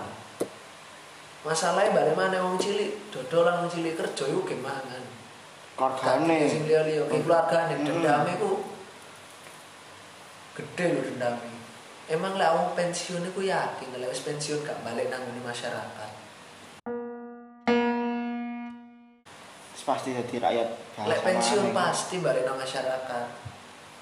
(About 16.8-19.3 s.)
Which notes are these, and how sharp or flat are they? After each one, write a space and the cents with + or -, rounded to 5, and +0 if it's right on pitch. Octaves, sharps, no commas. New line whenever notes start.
A#3 +45
A#3 +40